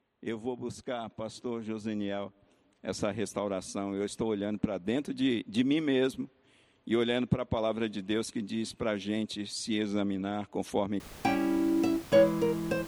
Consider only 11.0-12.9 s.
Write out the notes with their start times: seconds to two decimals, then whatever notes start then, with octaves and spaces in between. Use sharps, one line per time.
11.25 G3 C#4 E4 G5
11.83 E5
12.12 E3 G#3 E4 C#5
12.41 A#4
12.71 C5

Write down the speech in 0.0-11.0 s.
eu vou buscar, pastor Joseniel, essa restauração. Eu estou olhando para dentro de, de mim mesmo e olhando para a palavra de Deus que diz para a gente se examinar conforme